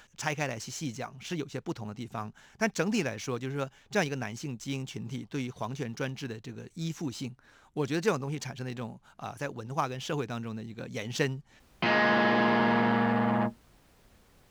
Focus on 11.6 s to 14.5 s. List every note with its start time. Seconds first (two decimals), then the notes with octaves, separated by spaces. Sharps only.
11.83 A#2 G#3